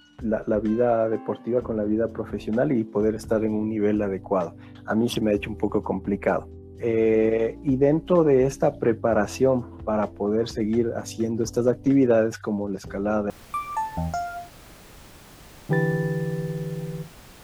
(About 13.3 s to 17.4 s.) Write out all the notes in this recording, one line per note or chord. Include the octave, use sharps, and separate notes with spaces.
D6
A5
E2
F5
D3 E3 G4 B4 A6